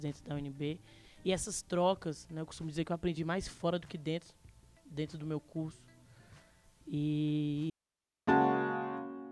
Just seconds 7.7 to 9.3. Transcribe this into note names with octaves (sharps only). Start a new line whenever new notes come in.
C#3 G#3 A#3 C#4 F#4 A5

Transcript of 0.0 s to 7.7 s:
dentro da UNB. E essas trocas, né? Eu costumo dizer que eu aprendi mais fora do que dentro, dentro do meu curso. E